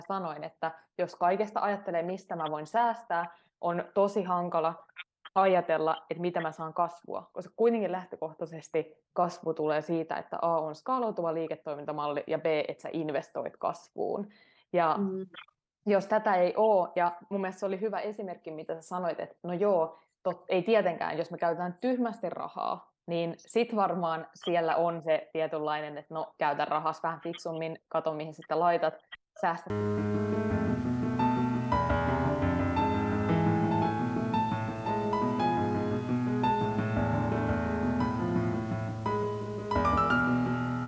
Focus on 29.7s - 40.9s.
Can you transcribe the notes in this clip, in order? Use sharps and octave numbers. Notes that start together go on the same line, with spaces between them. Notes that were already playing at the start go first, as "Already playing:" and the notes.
Already playing: G#2
G#3
G#2
A3
A3
F2
B2
B2
A3
B2 A5
B2
B2
E2 B5
E2
C3
D3
F2
F2
G#2 A5
G#2
G#2
E3
A2
A2
A5
A3 G#5
B2
A3
A2 A5
A2
A2
G#3 A5
G#3
B5
B2
F3 G#5
G#2
G#2
B2
B2
G#3
G#3 A5
A2
A2
E2
D3
A3
E2
G#3
B2
A2 B5
F3
A2
A2
A2
A2
G#3 B5
G#3
G#3
G#3
B5
E2
D6
E2 E6
B2 F6
B2
B2